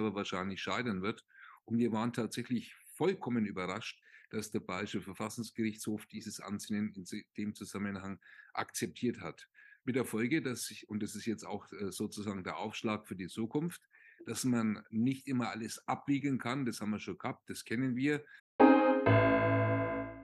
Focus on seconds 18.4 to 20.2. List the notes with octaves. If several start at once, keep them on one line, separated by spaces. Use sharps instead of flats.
C4 C#4 D#4 G#4
A1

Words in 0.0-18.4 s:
aber wahrscheinlich scheitern wird. Und wir waren tatsächlich vollkommen überrascht, dass der Bayerische Verfassungsgerichtshof dieses Ansinnen in dem Zusammenhang akzeptiert hat. Mit der Folge, dass sich, und das ist jetzt auch äh, sozusagen der Aufschlag für die Zukunft, dass man nicht immer alles abwiegeln kann, das haben wir schon gehabt, das kennen wir,